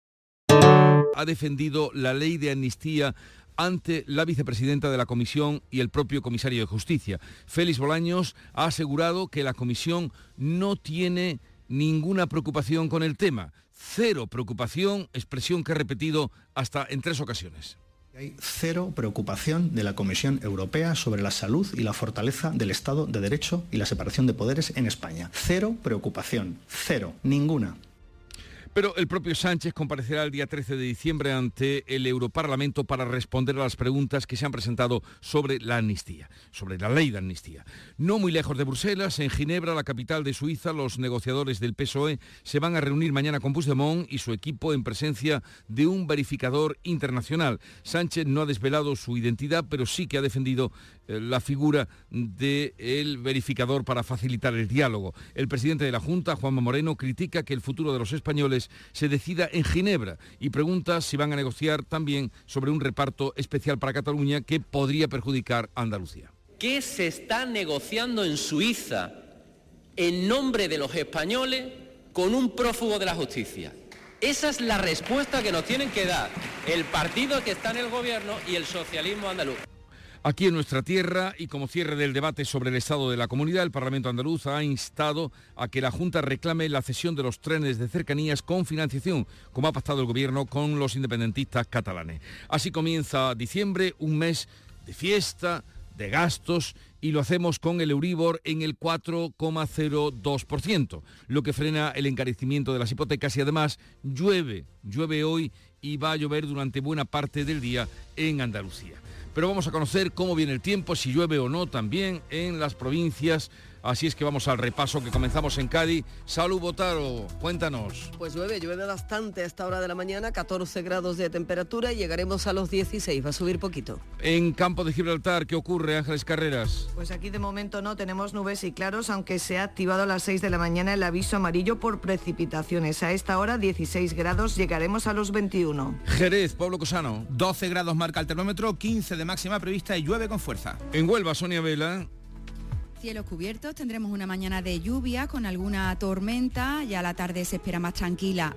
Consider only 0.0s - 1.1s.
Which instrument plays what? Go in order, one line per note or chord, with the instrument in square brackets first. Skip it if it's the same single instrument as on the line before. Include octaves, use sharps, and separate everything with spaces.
[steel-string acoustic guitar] D3 [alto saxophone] D#4
[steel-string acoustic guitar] D3 [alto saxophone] F#3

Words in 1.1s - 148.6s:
ha defendido la ley de amnistía ante la vicepresidenta de la Comisión y el propio comisario de Justicia. Félix Bolaños ha asegurado que la Comisión no tiene ninguna preocupación con el tema. Cero preocupación, expresión que ha repetido hasta en tres ocasiones. Hay cero preocupación de la Comisión Europea sobre la salud y la fortaleza del Estado de Derecho y la separación de poderes en España. Cero preocupación, cero, ninguna. Pero el propio Sánchez comparecerá el día 13 de diciembre ante el Europarlamento para responder a las preguntas que se han presentado sobre la amnistía, sobre la ley de amnistía. No muy lejos de Bruselas, en Ginebra, la capital de Suiza, los negociadores del PSOE se van a reunir mañana con Puigdemont y su equipo en presencia de un verificador internacional. Sánchez no ha desvelado su identidad, pero sí que ha defendido eh, la figura del verificador para facilitar el diálogo. El presidente de la Junta, Juanma Moreno, critica que el futuro de los españoles se decida en Ginebra y pregunta si van a negociar también sobre un reparto especial para Cataluña que podría perjudicar a Andalucía. ¿Qué se está negociando en Suiza en nombre de los españoles con un prófugo de la justicia? Esa es la respuesta que nos tienen que dar el partido que está en el gobierno y el socialismo andaluz. Aquí en nuestra tierra y como cierre del debate sobre el estado de la comunidad, el Parlamento andaluz ha instado a que la Junta reclame la cesión de los trenes de cercanías con financiación, como ha pactado el gobierno con los independentistas catalanes. Así comienza diciembre, un mes de fiesta, de gastos y lo hacemos con el Euribor en el 4,02%, lo que frena el encarecimiento de las hipotecas y además llueve, llueve hoy y va a llover durante buena parte del día en Andalucía pero vamos a conocer cómo viene el tiempo, si llueve o no también en las provincias. Así es que vamos al repaso que comenzamos en Cádiz. Salud Botaro, cuéntanos. Pues llueve, llueve bastante a esta hora de la mañana, 14 grados de temperatura y llegaremos a los 16, va a subir poquito. En Campo de Gibraltar, ¿qué ocurre, Ángeles Carreras? Pues aquí de momento no tenemos nubes y claros, aunque se ha activado a las 6 de la mañana el aviso amarillo por precipitaciones. A esta hora 16 grados, llegaremos a los 21. Jerez, Pablo Cosano. 12 grados marca el termómetro, 15 de máxima prevista y llueve con fuerza. En Huelva, Sonia Vela. Cielos cubiertos, tendremos una mañana de lluvia con alguna tormenta, ya la tarde se espera más tranquila.